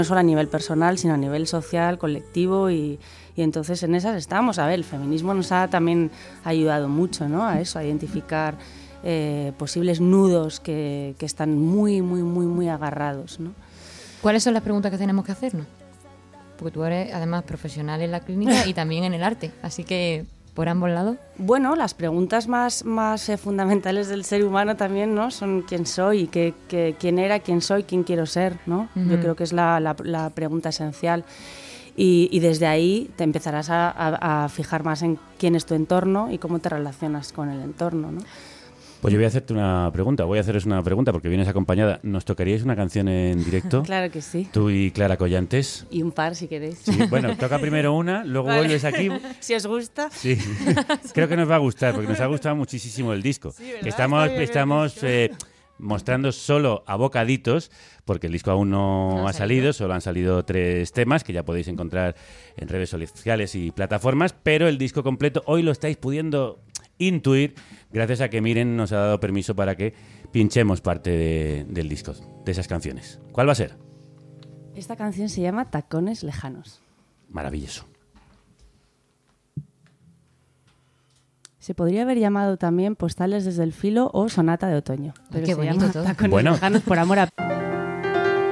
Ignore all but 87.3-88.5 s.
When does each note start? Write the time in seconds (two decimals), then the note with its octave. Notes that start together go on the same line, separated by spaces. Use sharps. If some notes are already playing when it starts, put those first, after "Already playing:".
87.38 F2 C3 E3 F5
87.50 D5
87.60 G4
87.71 F4
88.03 G4
88.14 F4
88.24 G4
88.36 G4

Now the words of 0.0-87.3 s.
solo a nivel personal, sino a nivel social, colectivo. Y, y entonces en esas estamos. A ver, el feminismo nos ha también ayudado mucho ¿no? a eso, a identificar eh, posibles nudos que, que están muy, muy, muy, muy agarrados. ¿no? ¿Cuáles son las preguntas que tenemos que hacernos? Porque tú eres además profesional en la clínica y también en el arte, así que por ambos lados. Bueno, las preguntas más, más eh, fundamentales del ser humano también, ¿no? Son quién soy, qué, qué- quién era, quién soy, quién quiero ser, ¿no? Yo Ujú. creo que es la, la- la pregunta esencial. Y, y desde ahí te empezarás a, a- a fijar más en quién es tu entorno y cómo te relacionas con el entorno, ¿no? Pues yo voy a hacerte una pregunta, voy a haceros una pregunta porque vienes acompañada. ¿Nos tocaríais una canción en directo? Claro que sí. Tú y Clara Collantes. Y un par si queréis. Sí, bueno, toca primero una, luego Vale. vuelves aquí. si os gusta. Sí, creo que nos va a gustar porque nos ha gustado muchísimo el disco. Que estamos estamos eh, mostrando solo a bocaditos porque el disco aún no, No ha ha salido, solo han salido tres temas que ya podéis encontrar en redes sociales y plataformas, pero el disco completo hoy lo estáis pudiendo intuir gracias a que Miren nos ha dado permiso para que pinchemos parte de- del disco, de esas canciones. ¿Cuál va a ser? Esta canción se llama Tacones Lejanos. Maravilloso. Se podría haber llamado también Postales desde el filo o Sonata de otoño. Pero qué se llama todo. Tacones Bueno. Lejanos por amor a